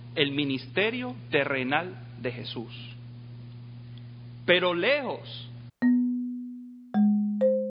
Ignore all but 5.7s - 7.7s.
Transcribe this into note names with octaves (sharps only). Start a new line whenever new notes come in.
B3
G#3
C5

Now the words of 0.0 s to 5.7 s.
el ministerio terrenal de Jesús. Pero lejos